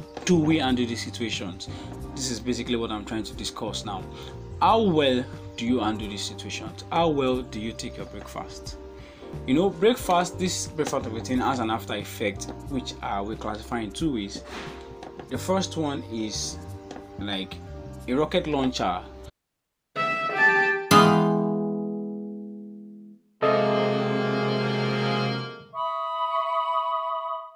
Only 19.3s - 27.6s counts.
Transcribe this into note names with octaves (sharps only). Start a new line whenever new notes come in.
E5
G4 A5
E3 G#3 B3 F5 G5
C3 F3 F#3 G#3 A#3 A4 D#5 E5
E5 B5 C#6 D#6